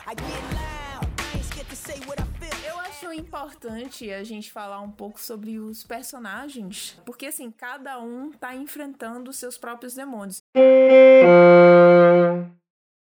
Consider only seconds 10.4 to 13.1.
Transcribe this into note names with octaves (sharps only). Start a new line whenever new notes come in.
C4
C4
F3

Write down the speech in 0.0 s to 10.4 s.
I get loud, Eu acho importante a gente falar um pouco sobre os personagens, porque assim, cada um tá enfrentando seus próprios demônios.